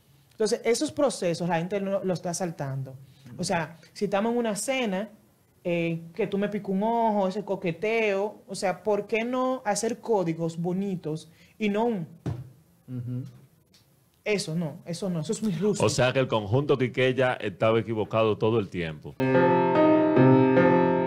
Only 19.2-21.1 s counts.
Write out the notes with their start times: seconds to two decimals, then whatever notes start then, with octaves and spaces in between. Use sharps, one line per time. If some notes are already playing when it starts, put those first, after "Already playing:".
Already playing: C3
19.34 F3
19.75 D#4
20.16 C3
20.57 F3